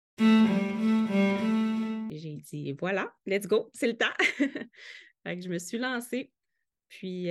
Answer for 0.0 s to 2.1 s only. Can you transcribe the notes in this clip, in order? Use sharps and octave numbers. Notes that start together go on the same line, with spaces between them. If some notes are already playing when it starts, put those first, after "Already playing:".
A3
G3
A3
G3
A3